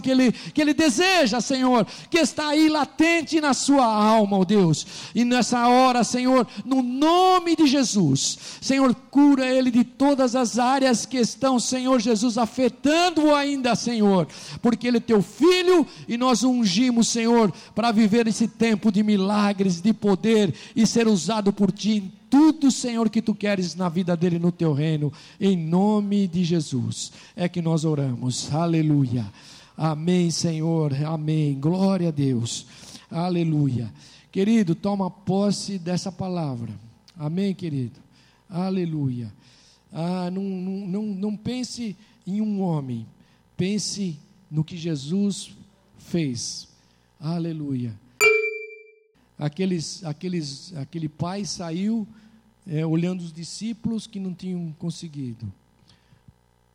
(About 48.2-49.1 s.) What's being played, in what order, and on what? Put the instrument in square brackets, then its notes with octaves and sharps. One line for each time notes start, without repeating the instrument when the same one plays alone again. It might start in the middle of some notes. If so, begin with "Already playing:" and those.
[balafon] G#4 A4 [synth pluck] D7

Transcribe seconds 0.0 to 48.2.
que ele, que ele deseja, Senhor, que está aí latente na sua alma, ó Deus. E nessa hora, Senhor, no nome de Jesus, Senhor, cura ele de todas as áreas que estão, Senhor Jesus, afetando-o ainda, Senhor, porque ele é teu filho e nós ungimos, Senhor, para viver esse tempo de milagres, de poder e ser usado por ti tudo, Senhor, que tu queres na vida dele, no teu reino, em nome de Jesus. É que nós oramos, aleluia. Amém, Senhor, amém. Glória a Deus, aleluia. Querido, toma posse dessa palavra, amém, querido, aleluia. Ah, não, não, não, pense em um homem, pense no que Jesus fez, aleluia.